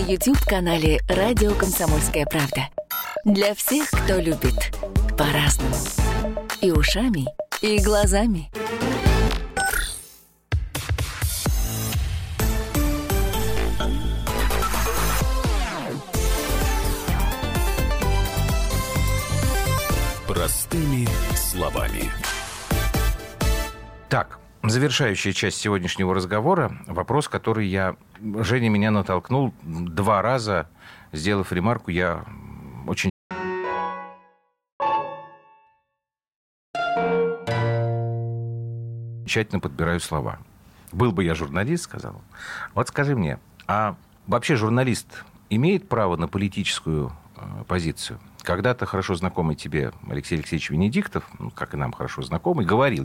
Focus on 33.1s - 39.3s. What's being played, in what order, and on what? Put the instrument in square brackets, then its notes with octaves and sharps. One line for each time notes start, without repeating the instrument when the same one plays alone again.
[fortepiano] F#3
B4 C#5 G#5
C#5 A5
[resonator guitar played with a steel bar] F5
[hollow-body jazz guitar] F2 A#4
[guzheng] A#2 B5